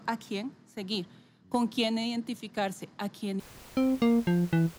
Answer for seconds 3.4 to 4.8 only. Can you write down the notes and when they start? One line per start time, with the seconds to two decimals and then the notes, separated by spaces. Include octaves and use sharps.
3.77 C4
4.02 A#3
4.27 F3
4.53 E3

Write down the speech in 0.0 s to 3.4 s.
a quién seguir, con quién identificarse, a quién